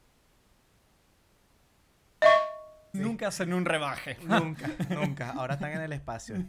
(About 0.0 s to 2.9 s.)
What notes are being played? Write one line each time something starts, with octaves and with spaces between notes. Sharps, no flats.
D#5 E5 C#6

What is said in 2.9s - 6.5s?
Nunca hacen un rebaje. Nunca, nunca. Ahora están en el espacio.